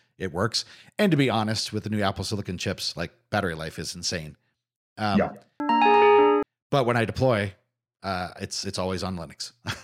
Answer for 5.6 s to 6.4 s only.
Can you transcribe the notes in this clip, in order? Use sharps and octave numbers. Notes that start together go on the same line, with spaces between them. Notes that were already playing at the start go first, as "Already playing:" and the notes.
Already playing: D4
A#3 A#5
G#4 G#5
A#5
G#4
D4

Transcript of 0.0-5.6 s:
it works. And to be honest, with the new Apple Silicon chips, like battery life is insane. Um, yeah.